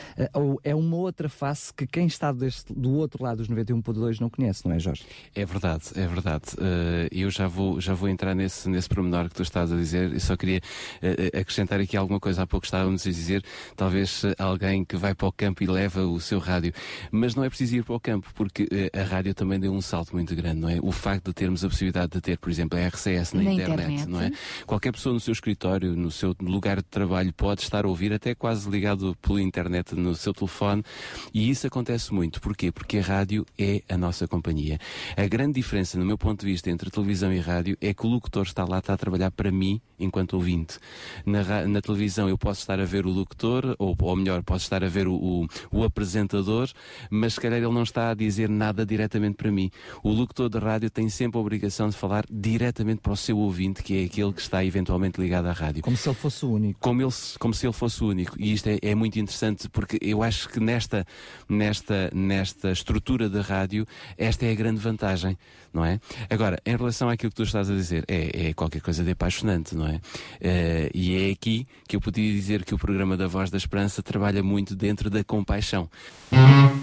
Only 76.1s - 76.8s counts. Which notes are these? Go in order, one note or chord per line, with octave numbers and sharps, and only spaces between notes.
C3
C#3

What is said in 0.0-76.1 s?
Ah, ou é uma outra face que quem está deste, do outro lado dos 91.2 não conhece, não é, Jorge? É verdade, é verdade. Eh, eu já vou, já vou entrar nesse, nesse pormenor que tu estás a dizer. Eu só queria eh, acrescentar aqui alguma coisa. Há pouco estávamos a dizer, talvez alguém que vai para o campo e leva o seu rádio. Mas não é preciso ir para o campo, porque a rádio também deu um salto muito grande, não é? O facto de termos a possibilidade de ter, por exemplo, a RCS na, Na internet, internet. não é? Qualquer pessoa no seu escritório, no seu lugar de trabalho, pode estar a ouvir, até quase ligado pela internet no seu telefone. E isso acontece muito. Porquê? Porque a rádio é a nossa companhia. A grande diferença, no meu ponto de vista, entre televisão e rádio é que o locutor está lá, está a trabalhar para mim enquanto ouvinte. Na, na televisão eu posso estar a ver o locutor, ou, ou melhor, posso estar a ver o, o, o apresentador, mas se calhar ele não está a dizer nada diretamente para mim. O locutor de rádio tem sempre a obrigação de falar diretamente para o seu ouvinte, que é aquele que está eventualmente ligado à rádio. Como se ele fosse o único. Como, ele, se- como se ele fosse o único. E isto é, é muito interessante porque eu acho que nesta, nesta, nesta estrutura da rádio, esta é a grande vantagem, não é? Agora, em relação àquilo que tu estás a dizer, é, é qualquer coisa de apaixonante, não é? Eh, e é aqui que eu podia dizer que o programa da Voz da Esperança trabalha muito dentro da compaixão.